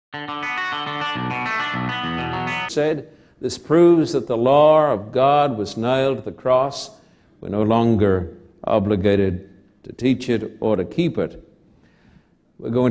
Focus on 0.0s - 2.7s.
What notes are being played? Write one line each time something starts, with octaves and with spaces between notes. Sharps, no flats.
D3
D3
B3
F#4
D3
D3
D4
B1
B2
A3
D4
B1
B3
E2
B2
F#3
B3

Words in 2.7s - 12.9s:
said this proves that the law of God was nailed to the cross. We're no longer obligated to teach it or to keep it. We're going